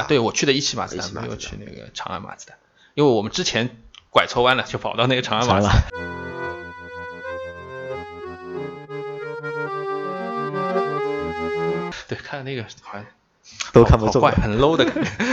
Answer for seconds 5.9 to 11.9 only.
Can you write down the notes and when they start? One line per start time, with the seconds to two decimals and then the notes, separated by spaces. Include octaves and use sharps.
5.92 F2 B4
6.09 C3
6.25 F3
6.42 F2
6.58 F2
6.75 F2
6.91 F2
7.07 F2
7.23 F2 C5
7.40 F2
7.57 C3
7.73 F2
7.90 F2 G#4
8.06 F2
8.22 F2 F#4
8.38 F2
8.55 D3 G#4
8.72 D3
8.88 D3 G#4
9.05 D3
9.21 D3 A#4
9.38 D3
9.43 A#4
9.53 D3
9.65 G4
9.71 D3
9.87 D3
10.04 F#3
10.19 A#3
10.37 D3
10.52 F#3 G4
10.69 A#3
10.75 G4
10.85 D3
10.96 G#4
11.02 D3
11.18 E2
11.35 E2
11.51 E2
11.67 F3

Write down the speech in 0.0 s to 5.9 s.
啊，对我去的一汽马自达，没有去那个长安马自达，因为我们之前拐错弯了，就跑到那个长安马自达，